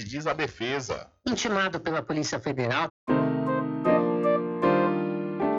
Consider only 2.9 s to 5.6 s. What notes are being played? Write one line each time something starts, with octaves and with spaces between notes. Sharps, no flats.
C3 D#3 A3 D#4 C5
C5
F3 A#3 D4 D#5
D5
D#3 G3 D4 F4 C5
A3 D4 G4